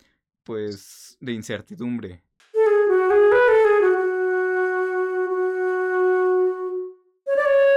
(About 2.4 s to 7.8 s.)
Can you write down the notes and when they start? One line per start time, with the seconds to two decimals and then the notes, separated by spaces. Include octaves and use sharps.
2.55 A4
2.66 G#4
2.88 F#4
3.10 G#4
3.32 B4
3.48 A4
3.65 G#4
3.81 F#4
3.97 F#4
5.30 F#4
7.27 C#5
7.36 D5
7.45 C#5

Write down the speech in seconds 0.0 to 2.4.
pues de incertidumbre